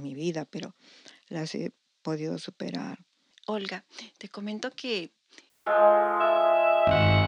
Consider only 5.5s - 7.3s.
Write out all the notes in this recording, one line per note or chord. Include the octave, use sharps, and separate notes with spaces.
F3 G#3 A4
G#4 E5
G#1 G2 F#5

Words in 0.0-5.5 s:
mi vida, pero las he podido superar. Olga, te comento que